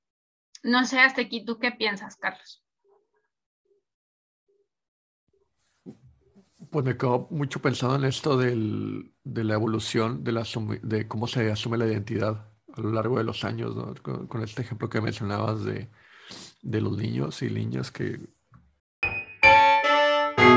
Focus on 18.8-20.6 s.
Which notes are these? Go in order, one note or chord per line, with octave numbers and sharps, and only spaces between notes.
D#7
C#4 A5 D7
D4 A4
B2 A3 G#4 C7